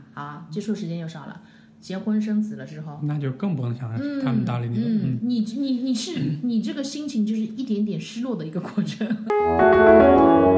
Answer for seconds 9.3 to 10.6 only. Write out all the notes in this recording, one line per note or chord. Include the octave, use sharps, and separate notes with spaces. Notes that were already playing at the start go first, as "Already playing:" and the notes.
Already playing: G#4
E2
A3 F#4
A3 F#4
E4
E2 C#4
E3
F#2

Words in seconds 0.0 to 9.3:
好，接触时间又少了，结婚生子了之后，那就更不能想他们搭理你了。嗯，你你你是你这个心情就是一点点失落的一个过程。